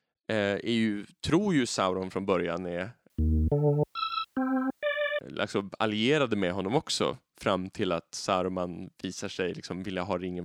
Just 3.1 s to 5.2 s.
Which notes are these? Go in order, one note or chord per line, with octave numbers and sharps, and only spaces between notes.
D#2
D3
E6
C4
D5